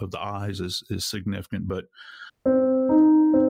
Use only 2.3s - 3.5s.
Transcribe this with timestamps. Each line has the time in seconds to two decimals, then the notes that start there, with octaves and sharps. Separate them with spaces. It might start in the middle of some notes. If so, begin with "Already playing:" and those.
2.46 C4
2.89 D#4
3.33 C4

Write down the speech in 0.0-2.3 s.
of the eyes is is significant, but